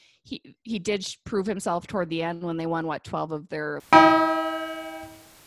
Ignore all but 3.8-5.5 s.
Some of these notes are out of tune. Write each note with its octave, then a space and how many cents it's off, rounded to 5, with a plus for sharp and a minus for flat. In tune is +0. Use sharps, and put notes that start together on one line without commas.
E4 -40 D#5 +25 G5 +15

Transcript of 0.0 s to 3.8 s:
he he did prove himself toward the end when they won what 12 of their